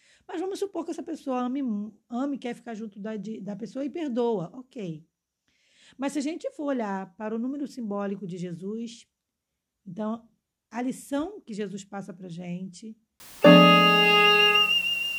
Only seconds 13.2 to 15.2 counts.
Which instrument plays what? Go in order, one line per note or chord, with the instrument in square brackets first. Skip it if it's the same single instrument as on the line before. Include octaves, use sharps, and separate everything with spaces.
[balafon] F3 B3 D4 [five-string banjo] G#3 A3 D5 [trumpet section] G#4 [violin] F7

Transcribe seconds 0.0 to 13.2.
Mas vamos supor que essa pessoa ame, ame quer ficar junto da, de, da pessoa e perdoa. Ok. Mas se a gente for olhar para o número simbólico de Jesus, então a lição que Jesus passa para a gente